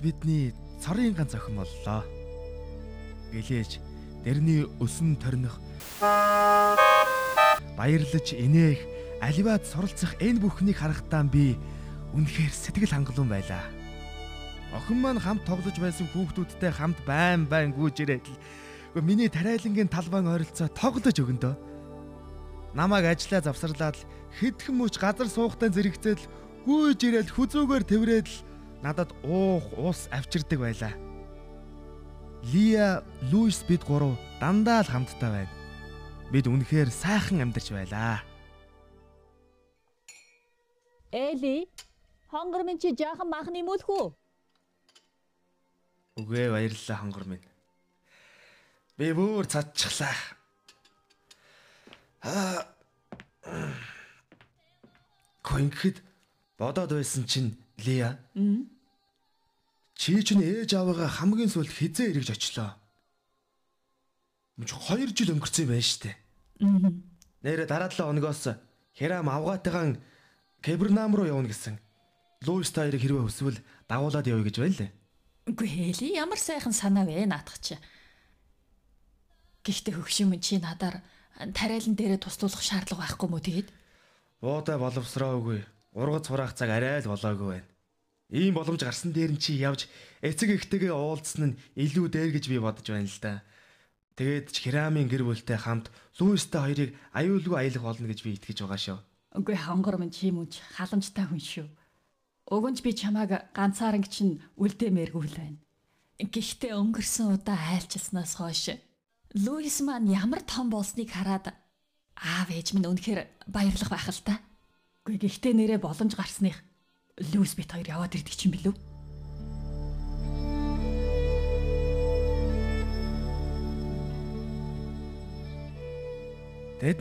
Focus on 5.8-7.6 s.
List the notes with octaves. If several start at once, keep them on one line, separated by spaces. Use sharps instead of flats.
G#3 G#4
C5 C#5 D#5 G#5
C5
D#5 E5 G5 A5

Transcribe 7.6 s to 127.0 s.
баярлаж инээх аливаад суралцах энэ бүхнийг харахтаа би үнэхээр сэтгэл хангалуун байлаа. Охин маань хамт тоглож байсан хүүхдүүдтэй хамт байн байн гүйж ирээд л миний тариалангийн талбайн ойролцоо тоглож өгөндөө. Намайг ажиллаа завсарлаад л хэдхэн мөч газар суухтаа зэрэгцээд л гүйж ирээл хүзүүгээр тэврээд л надад уух ус авчирдаг байлаа. Лия, Луис бид гурав дандаа л хамтдаа байна. Бид үнэхээр сайхан амьдарч байлаа. Эли, хонгор минь чи жаахан махан имүүлэх үү? Үгүй баярлалаа хонгор минь. Би бүр цадчихлаа. Аа. Конкид бодоод байсан чинь Лия. Аа Чи чинь ээж аваагаа хамгийн сүүлд хизээ эргэж очлоо. Мч 2 жил өнгөрцөн юм байна штэ. Аа. Нэрэ дараа 7 хоногоос Хэрам авгаатайгаан Кебернам руу явна гэсэн. Луис таарыг хэрвээ хүсвэл дагуулад явъя гэж байна лээ. Үгүй хээли ямар сайхан санаа вэ наадах чи. Гэхдээ хөгшин минь чи надаар тариалан дээрээ туслуулах шаардлага байхгүй мó тэгээд? Буудай боловсроогүй. Ургац хураах цаг арай л болоогүй байна. Ийм боломж гарсан дээр нь чи явж эцэг эхтэйгээ уулзсан нь илүү дээр гэж би бодож байна л да. Тэгээд ч Хирамын гэр бүлтэй хамт Луистэй хоёрыг аюулгүй аялах болно гэж би итгэж байгаа шүү. Үгүй хонгор минь чим үуч халамжтай хүн шүү. Өгөнж би чамааг ганцааран чинь үлдээмээргүй л байна. Гэхдээ өнгөрсөн удаа айлчилснаас хойш Луис маань ямар том болсныг хараад аав ээж минь үнэхээр баярлах байх л та. Үгүй гэхдээ нэрээ боломж гарсных Луис бит хоёр яваад ирдэг чинь билүү? Тэд